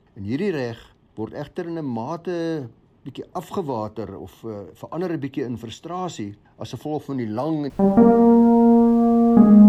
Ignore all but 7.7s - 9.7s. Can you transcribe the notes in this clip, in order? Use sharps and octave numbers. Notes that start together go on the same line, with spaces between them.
G3
A#3
G#3